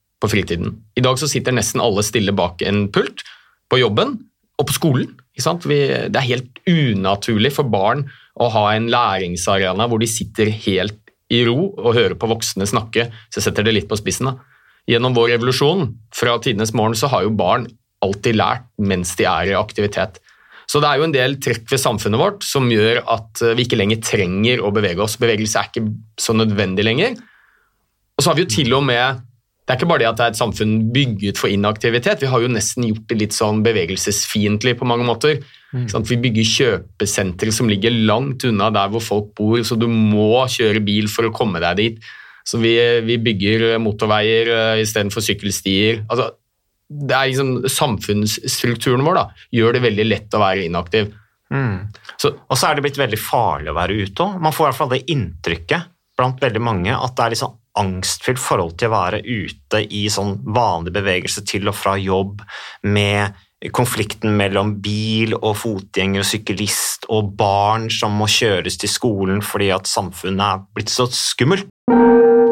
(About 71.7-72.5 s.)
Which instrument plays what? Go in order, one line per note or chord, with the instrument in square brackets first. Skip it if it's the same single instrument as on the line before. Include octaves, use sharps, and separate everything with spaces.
[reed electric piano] B3 A#4 G5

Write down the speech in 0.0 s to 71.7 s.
på fritiden. I dag så sitter nesten alle stille bak en pult på jobben og på skolen. Vi, det er helt unaturlig for barn å ha en læringsarena hvor de sitter helt i ro og hører på voksne snakke. Så setter det litt på spissen. da. Gjennom vår revolusjon fra tidenes morgen så har jo barn alltid lært mens de er i aktivitet. Så det er jo en del trekk ved samfunnet vårt som gjør at eh, vi ikke lenger trenger å bevege oss. Bevegelse er ikke så nødvendig lenger. Og så har vi jo til og med Det er ikke bare det at det er et samfunn bygget for inaktivitet, vi har jo nesten gjort det litt sånn bevegelsesfiendtlig på mange måter. Mm. Vi bygger kjøpesentre som ligger langt unna der hvor folk bor, så du må kjøre bil for å komme deg dit. Så vi, vi bygger motorveier uh, istedenfor sykkelstier. Altså, det er liksom Samfunnsstrukturen vår da, gjør det veldig lett å være inaktiv. Så, Og så er det blitt veldig farlig å være ute òg. Man får i hvert fall det inntrykket blant veldig mange at det er sånn angstfylt forhold til å være ute i sånn vanlig bevegelse til og fra jobb, med konflikten mellom bil og fotgjenger og syklist og barn som må kjøres til skolen fordi at samfunnet er blitt så skummelt.